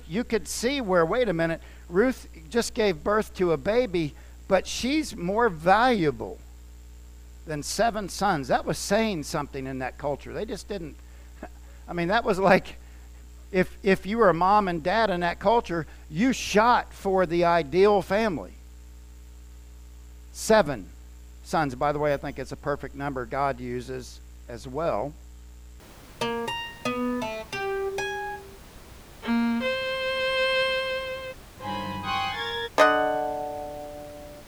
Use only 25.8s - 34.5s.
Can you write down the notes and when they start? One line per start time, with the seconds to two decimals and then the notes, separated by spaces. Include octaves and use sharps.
26.21 A#3
26.48 A#5
26.85 B3
27.22 A3
27.53 G4
27.98 G#5
29.23 A#3
29.62 C5
31.59 G1 D#3 F#3 C5 G#5 B5
32.04 G5 G#5 C6 C#6 D#6 F#6
32.35 A#4 G#6 A6
32.78 D3 D#5 F#5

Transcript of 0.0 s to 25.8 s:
you could see where, wait a minute, Ruth just gave birth to a baby, but she's more valuable than seven sons. That was saying something in that culture. They just didn't. I mean, that was like if, if you were a mom and dad in that culture, you shot for the ideal family seven sons. By the way, I think it's a perfect number God uses as well.